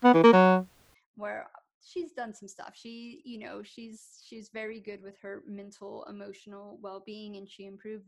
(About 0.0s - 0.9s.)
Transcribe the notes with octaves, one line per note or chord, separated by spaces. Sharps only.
B3
E3
A#3
F#3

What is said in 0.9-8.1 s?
where she's done some stuff. She, you know, she's she's very good with her mental, emotional well-being, and she improved